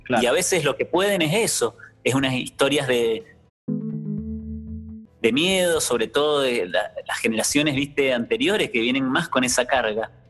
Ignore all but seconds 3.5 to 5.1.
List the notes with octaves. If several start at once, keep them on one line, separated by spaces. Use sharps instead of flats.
D#3 G#3 B3
A3
D#3 A3
G#3
D#2 A3
D#2
E2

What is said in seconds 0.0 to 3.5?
Y a veces lo que pueden es eso, es unas historias de,